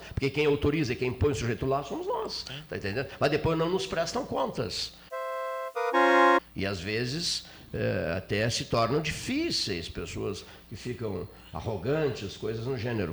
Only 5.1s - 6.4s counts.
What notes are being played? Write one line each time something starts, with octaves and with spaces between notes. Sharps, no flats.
C5 E5
A#4 B4 F5 D6 D#6
C#4 F4 C5 G#5 A#5 C#6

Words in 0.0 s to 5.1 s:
Porque quem autoriza e quem põe o sujeito lá somos nós. Tá entendendo? Mas depois não nos prestam contas.